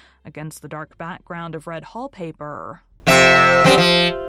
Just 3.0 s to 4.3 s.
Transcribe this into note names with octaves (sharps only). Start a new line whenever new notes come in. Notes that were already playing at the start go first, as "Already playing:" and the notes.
F2 C3 E5
F#2 G3 C4
F3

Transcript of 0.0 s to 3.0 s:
against the dark background of red hall paper.